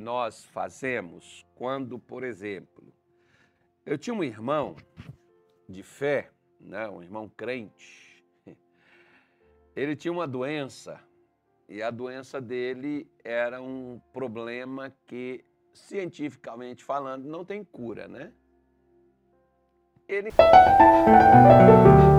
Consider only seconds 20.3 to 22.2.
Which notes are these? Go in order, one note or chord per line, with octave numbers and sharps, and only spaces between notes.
E5
F#5
G5
E4 A5
A3 G5
F#5
G5
B2 F#5
D5
E5
F#3
A4
D2 G4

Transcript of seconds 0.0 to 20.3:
nós fazemos quando, por exemplo, eu tinha um irmão de fé, né, um irmão crente, ele tinha uma doença e a doença dele era um problema que, cientificamente falando, não tem cura, né? Ele